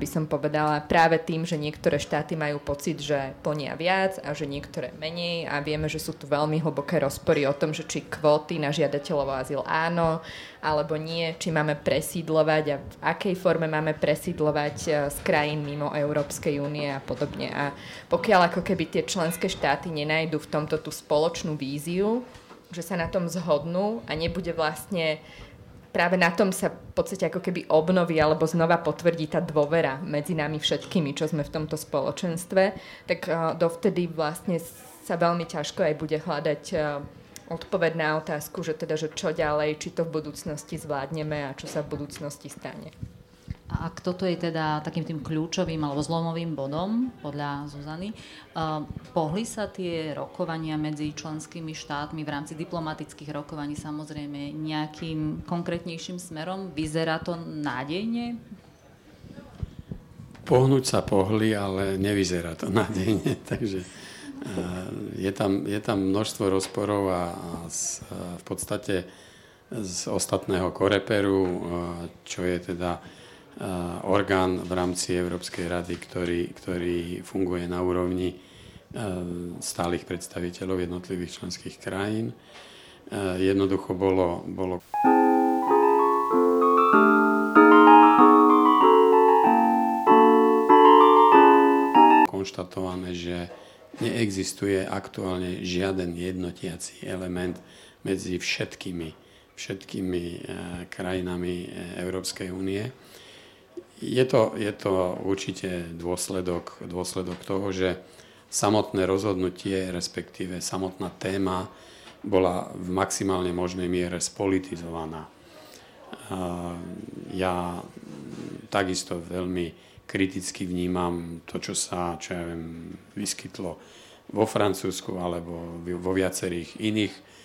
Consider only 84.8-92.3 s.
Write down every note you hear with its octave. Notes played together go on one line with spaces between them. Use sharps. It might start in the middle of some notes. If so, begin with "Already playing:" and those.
G#5
C4 E4 G#4 G5 A5
B5
C#4 F4 G#4 G#5 A#5
A5 B5
B5 C#6
C4 F4 A4
C#6 D#6
D6 E6
A3 D4 G4 D#6 F6
A#3 D#4 G#4 D#6 F6
A#5 C6
G#5 A#5
D6 E6
B3 D#4 G#4 C#6 D#6
C6 D6
B5 C#6
C#4 F#4 A4 A#5 C6
A5 B5
G#5 A#5
A#3 C#4 E4 G5 A5
A#3 D4 F#4 A4 A5 B5
D4 F#4 A4 A5 B5
A#5 C6
C6 D6
A#5 C6
C#4 F4 G#4 A5 B5
B3 D#4 G4 G#5 A#5
A5